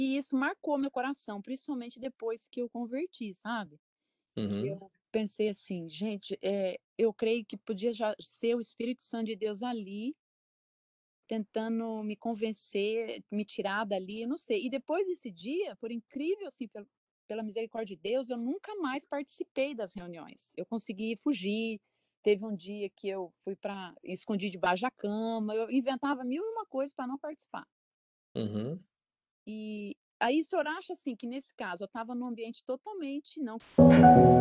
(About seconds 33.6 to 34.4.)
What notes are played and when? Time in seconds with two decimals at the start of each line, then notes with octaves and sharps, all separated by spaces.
33.78 E2 C#5
33.97 E2
34.03 F#5
34.15 B2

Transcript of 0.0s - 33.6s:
E isso marcou meu coração, principalmente depois que eu converti, sabe? Uhum. eu pensei assim, gente, é, eu creio que podia já ser o Espírito Santo de Deus ali, tentando me convencer, me tirar dali, eu não sei. E depois desse dia, por incrível assim, pelo, pela misericórdia de Deus, eu nunca mais participei das reuniões. Eu consegui fugir. Teve um dia que eu fui para escondi debaixo da cama, eu inventava mil e uma coisas para não participar. Uhum. E aí o senhor acha assim que nesse caso eu estava num ambiente totalmente não